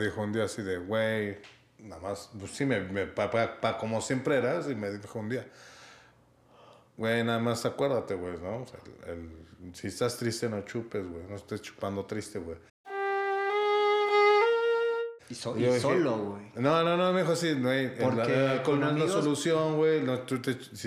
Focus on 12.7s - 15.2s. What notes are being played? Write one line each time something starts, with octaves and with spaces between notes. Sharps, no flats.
G4
G#4
G#4
A#4